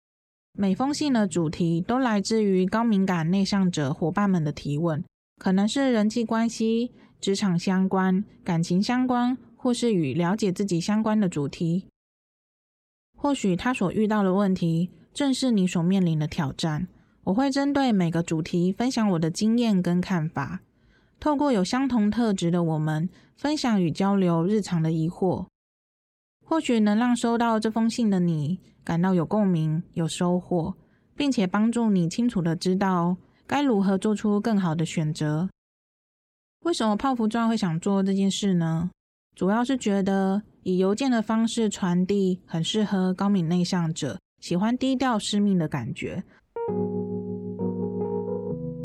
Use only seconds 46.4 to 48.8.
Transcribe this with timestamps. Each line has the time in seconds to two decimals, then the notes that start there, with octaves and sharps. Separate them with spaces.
46.56 A#4
46.68 G#2 F#3 B3 G#4
47.59 G#2 F#3 B3 A#4
47.82 G#4
48.01 G#4
48.05 A#4
48.28 B4
48.50 C#2 C#3 E3 B3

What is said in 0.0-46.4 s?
每封信的主题都来自于高敏感内向者伙伴们的提问，可能是人际关系、职场相关、感情相关，或是与了解自己相关的主题。或许他所遇到的问题正是你所面临的挑战。我会针对每个主题分享我的经验跟看法，透过有相同特质的我们分享与交流日常的疑惑。或许能让收到这封信的你感到有共鸣、有收获，并且帮助你清楚的知道该如何做出更好的选择。为什么泡芙钻会想做这件事呢？主要是觉得以邮件的方式传递很适合高敏内向者，喜欢低调私密的感觉，